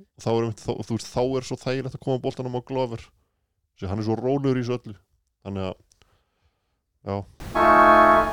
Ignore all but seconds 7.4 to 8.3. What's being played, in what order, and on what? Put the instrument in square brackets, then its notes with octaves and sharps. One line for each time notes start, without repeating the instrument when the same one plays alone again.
[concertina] A3 D#4 F4 E5 G#5 C#6